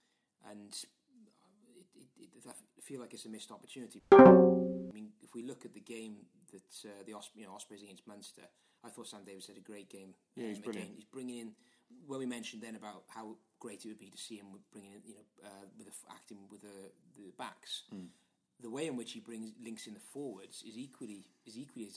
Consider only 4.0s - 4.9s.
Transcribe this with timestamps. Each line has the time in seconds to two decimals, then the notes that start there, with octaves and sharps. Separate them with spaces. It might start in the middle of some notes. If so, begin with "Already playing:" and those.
4.12 G4
4.19 C4
4.26 F#3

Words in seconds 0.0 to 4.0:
and it, it, it, I feel like it's a missed opportunity.